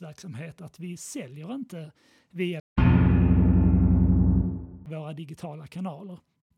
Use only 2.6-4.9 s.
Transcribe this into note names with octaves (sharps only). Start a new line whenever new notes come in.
B1 F2 G#2 B2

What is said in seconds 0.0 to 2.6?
verksamhet att vi säljer inte via